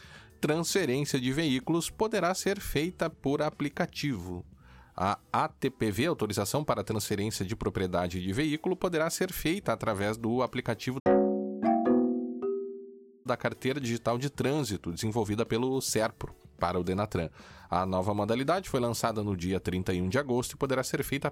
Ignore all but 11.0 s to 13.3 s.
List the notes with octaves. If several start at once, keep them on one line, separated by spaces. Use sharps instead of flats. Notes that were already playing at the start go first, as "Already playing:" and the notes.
G#3 C#4 F#4 B4 C#5 F#5
A#3 E4 E5 F5 G5
B3 E4 F#4 B4 C5
G4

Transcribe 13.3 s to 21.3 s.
da Carteira Digital de Trânsito, desenvolvida pelo SERPRO para o Denatran. A nova modalidade foi lançada no dia 31 de agosto e poderá ser feita a